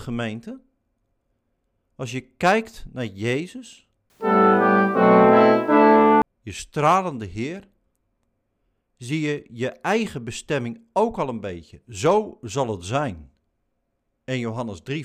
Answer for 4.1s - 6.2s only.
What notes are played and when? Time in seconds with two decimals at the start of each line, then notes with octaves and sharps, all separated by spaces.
4.22 A2 G3 A3 B3 A4
4.59 G3 G4
4.95 B2 F#3 A3 C4 F#4
5.31 E4
5.67 D2 D3 A3 D4 E4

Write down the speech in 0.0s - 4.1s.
gemeente? Als je kijkt naar Jezus,